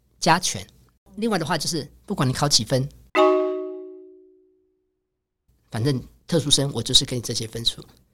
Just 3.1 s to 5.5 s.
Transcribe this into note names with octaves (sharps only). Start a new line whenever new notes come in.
D#4 F#4 D#5 G#5 C#6